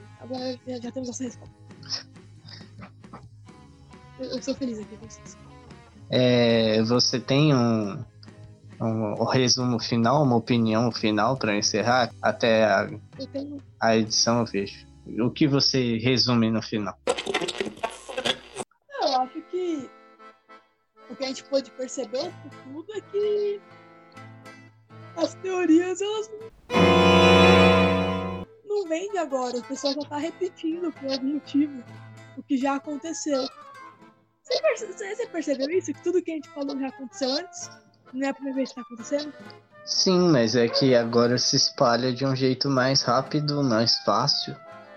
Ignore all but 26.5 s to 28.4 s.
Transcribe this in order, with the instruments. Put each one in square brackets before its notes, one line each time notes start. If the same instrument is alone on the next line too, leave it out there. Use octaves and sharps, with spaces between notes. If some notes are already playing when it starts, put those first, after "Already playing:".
[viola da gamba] F#2 F3 B4